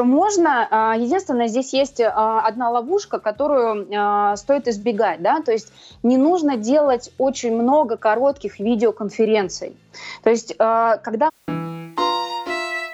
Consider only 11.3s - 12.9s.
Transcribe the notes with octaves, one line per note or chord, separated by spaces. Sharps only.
E3
F4 B4 A#5 C6
F4 E5